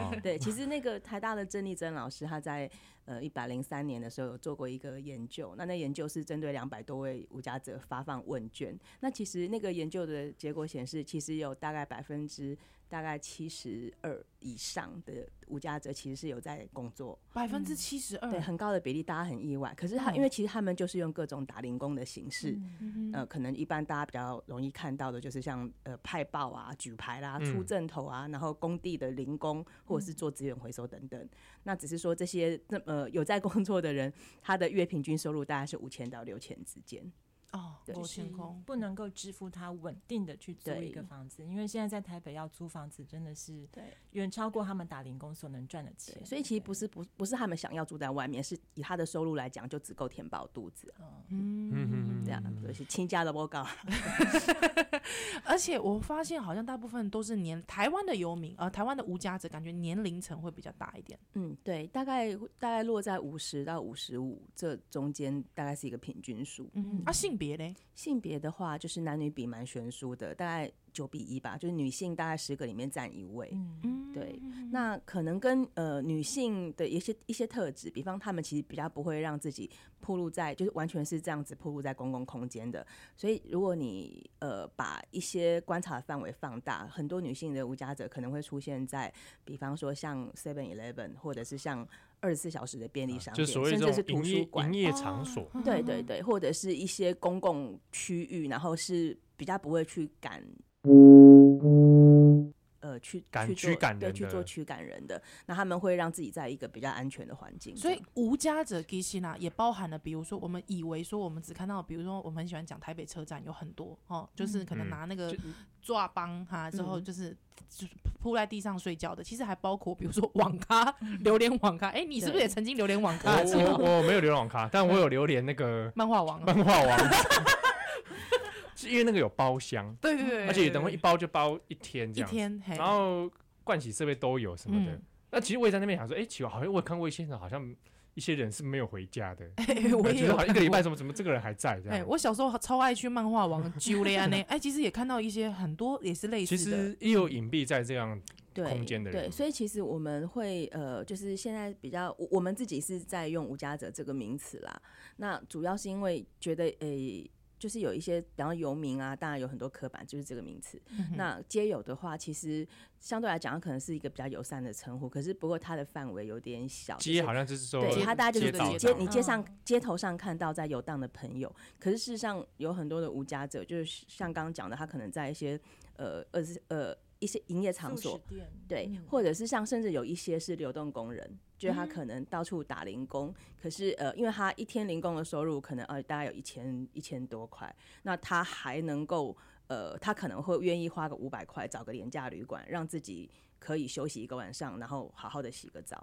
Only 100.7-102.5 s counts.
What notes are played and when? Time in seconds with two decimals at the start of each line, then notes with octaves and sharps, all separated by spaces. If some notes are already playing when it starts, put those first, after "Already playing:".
100.87 C#3
101.63 D3